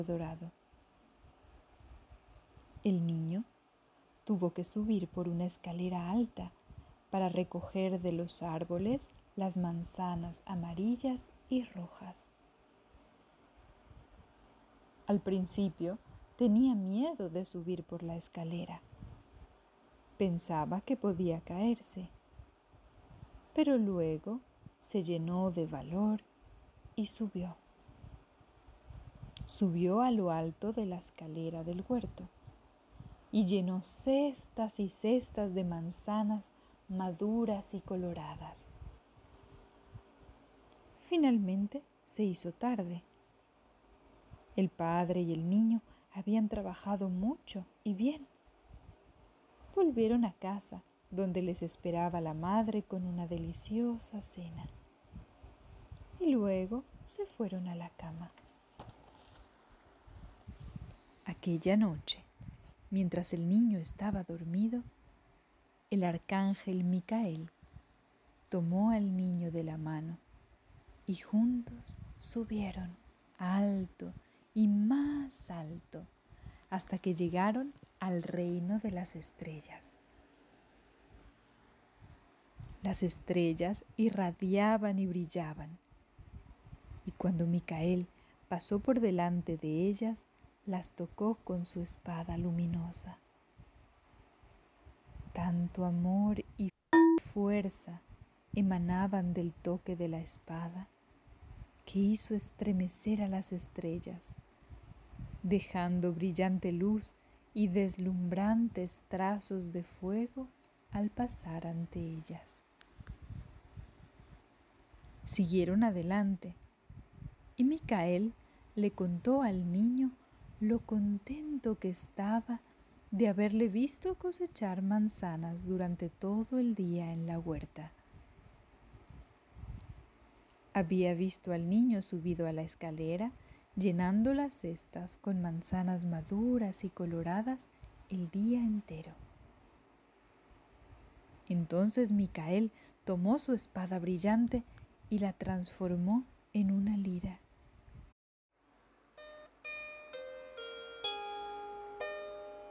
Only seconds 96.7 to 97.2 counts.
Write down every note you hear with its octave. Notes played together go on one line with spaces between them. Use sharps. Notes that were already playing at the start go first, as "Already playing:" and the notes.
E4